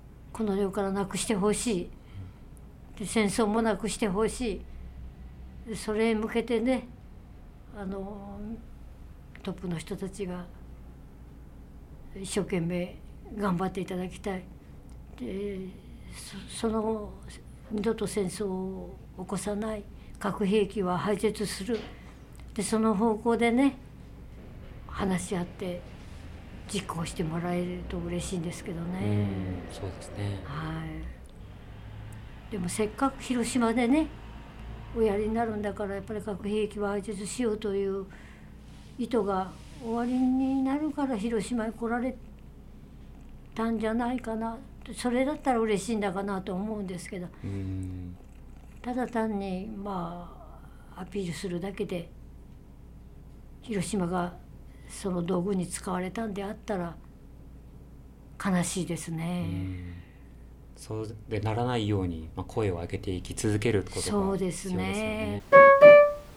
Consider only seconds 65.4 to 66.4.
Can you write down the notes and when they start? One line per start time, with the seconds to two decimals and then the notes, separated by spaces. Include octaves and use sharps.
65.53 C#5
65.81 D5